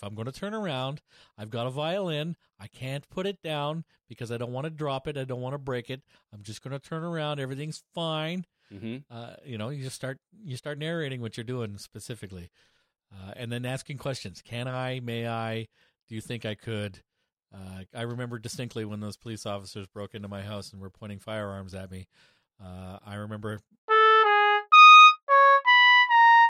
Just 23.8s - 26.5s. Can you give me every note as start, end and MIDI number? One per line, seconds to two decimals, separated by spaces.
23.90 24.23 69
24.25 24.58 68
24.74 25.09 87
25.30 25.56 73
25.67 26.04 83
26.10 26.45 82